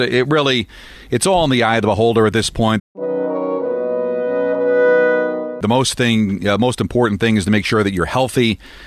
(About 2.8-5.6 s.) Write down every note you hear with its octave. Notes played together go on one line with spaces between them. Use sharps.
D#3 F#3 C#4 B4 D#5
A#4 C#5
A#2 F#3 B3 B4 D#5
B2 F#3 C#4
B4 D#5
D#3 F#3 B3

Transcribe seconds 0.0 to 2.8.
It really, it's all in the eye of the beholder at this point.